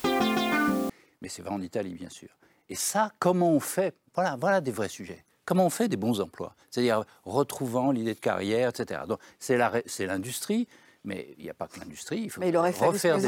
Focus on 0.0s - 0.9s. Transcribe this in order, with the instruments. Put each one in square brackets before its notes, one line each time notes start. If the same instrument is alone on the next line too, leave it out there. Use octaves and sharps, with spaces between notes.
[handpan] C4 F4 [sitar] G4
[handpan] A3 [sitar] F4
[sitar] F4
D4
[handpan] G3 C4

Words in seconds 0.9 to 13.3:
Mais c'est vrai en Italie bien sûr. Et ça, comment on fait? Voilà, voilà des vrais sujets. Comment on fait des bons emplois? C'est-à-dire retrouvant l'idée de carrière, etc. Donc c'est l'industrie. Mais il n'y a pas que l'industrie, il faut Mais il aurait fallu refaire des